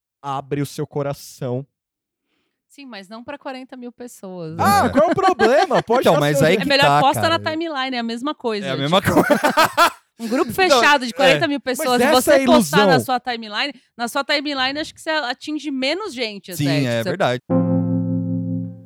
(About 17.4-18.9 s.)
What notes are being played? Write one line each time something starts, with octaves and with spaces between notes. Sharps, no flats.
A2 F3 C4